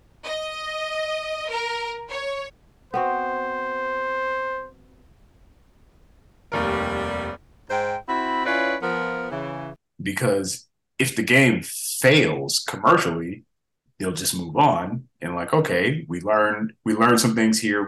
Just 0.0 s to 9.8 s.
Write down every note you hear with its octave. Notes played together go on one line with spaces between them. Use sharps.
D#5
A#4
C#5
B3 C4 F#4 C5
F1 D#2 G3 A#4
G#2 D#4 C5 G5
C4 E4 F#4 B5
C#4 E4 F4 B4 C#5 D5
F3 B3 A#4
C#3 E3